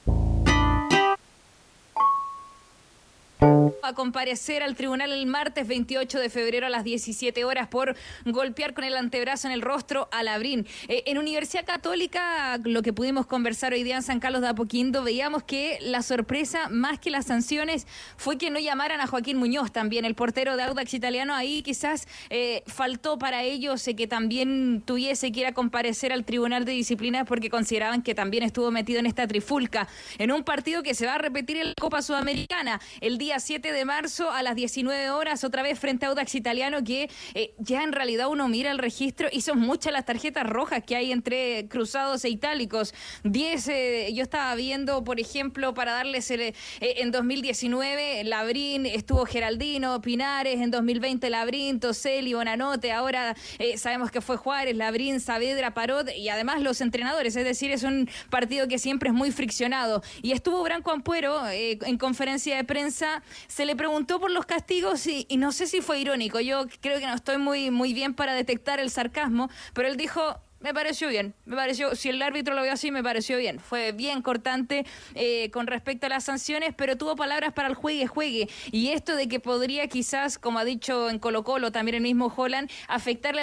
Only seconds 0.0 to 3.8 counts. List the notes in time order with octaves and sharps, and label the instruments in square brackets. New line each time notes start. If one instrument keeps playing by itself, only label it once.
[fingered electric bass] A1 E2
[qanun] D4 D#5 B5
G4 D#5 B5
[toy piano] A5 C#6
[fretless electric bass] D3 [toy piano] G#4 C5 A5